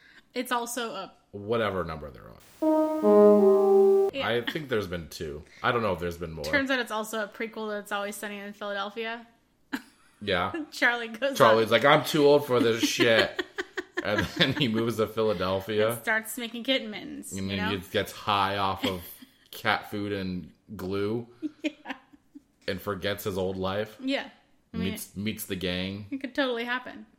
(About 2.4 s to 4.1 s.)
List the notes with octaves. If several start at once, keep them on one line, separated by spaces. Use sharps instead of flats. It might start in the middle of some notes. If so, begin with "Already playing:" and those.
D#4
G#3
G4